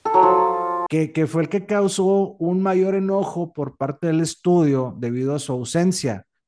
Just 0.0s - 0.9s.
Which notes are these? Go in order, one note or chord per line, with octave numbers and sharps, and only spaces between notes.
A4
F#3
F3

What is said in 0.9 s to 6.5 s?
que, que fue el que causó un mayor enojo por parte del estudio debido a su ausencia.